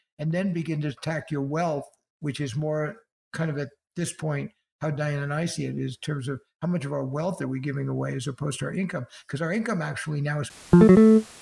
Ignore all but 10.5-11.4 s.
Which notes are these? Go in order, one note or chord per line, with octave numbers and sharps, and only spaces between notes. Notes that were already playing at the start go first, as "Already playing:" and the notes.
F3
A3
F#3
A3